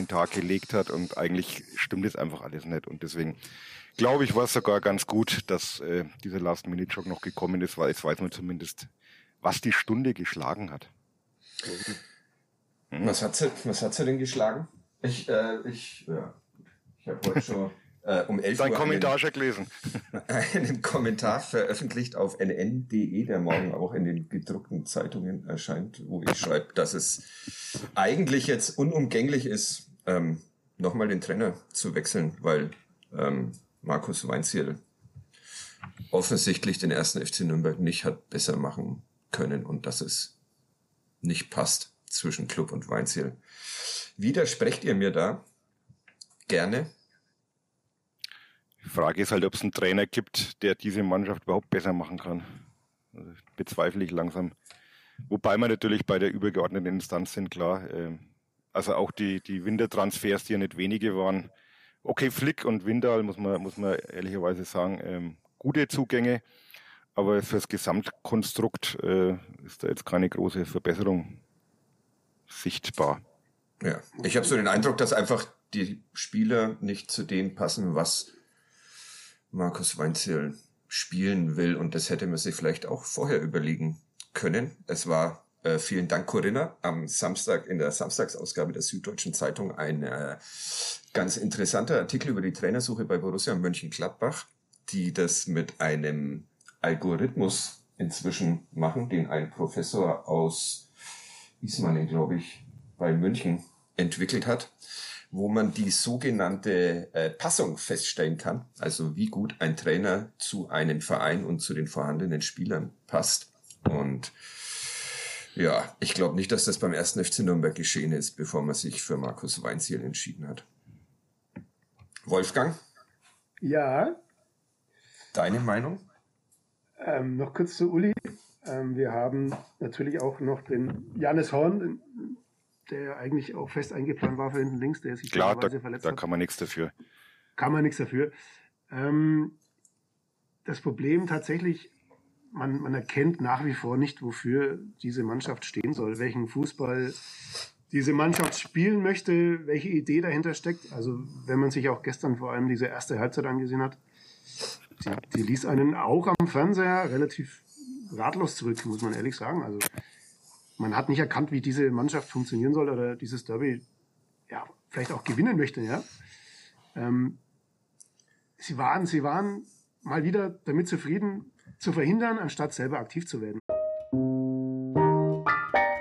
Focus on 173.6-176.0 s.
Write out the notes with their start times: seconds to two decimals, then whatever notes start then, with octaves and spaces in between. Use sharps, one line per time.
173.69 D#5
174.13 C3
174.95 D#3 G4 D#5 A#5
175.46 D6 D#6 F6 A6 B6
175.74 D5 G5 A#5 A6 A#6 C#7